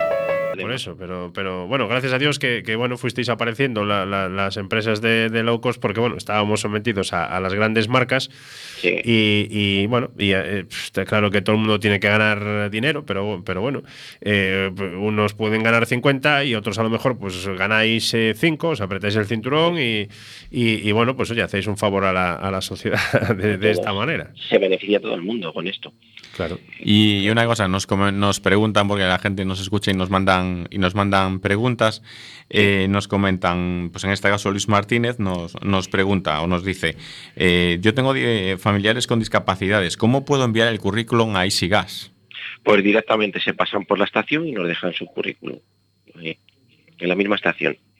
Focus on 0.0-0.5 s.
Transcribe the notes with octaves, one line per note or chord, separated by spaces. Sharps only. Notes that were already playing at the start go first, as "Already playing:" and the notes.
Already playing: D5 E5
C#5
C#5